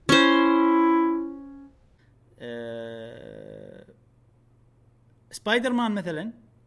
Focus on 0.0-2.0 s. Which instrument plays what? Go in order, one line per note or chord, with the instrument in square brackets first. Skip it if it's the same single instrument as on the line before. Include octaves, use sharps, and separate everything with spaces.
[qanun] C#4 C5 [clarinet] E4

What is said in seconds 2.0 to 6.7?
آه سبايدر مان مثلا